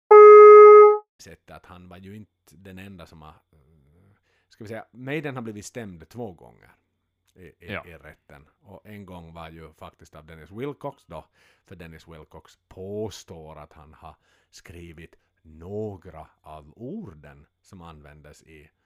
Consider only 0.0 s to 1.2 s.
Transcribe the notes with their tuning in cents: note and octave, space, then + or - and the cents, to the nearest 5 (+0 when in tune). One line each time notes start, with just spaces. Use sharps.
G#4 +20